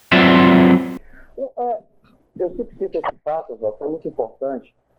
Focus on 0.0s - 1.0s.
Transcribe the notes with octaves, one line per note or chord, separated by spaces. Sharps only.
F#3 C4 F4 B4 D5 E5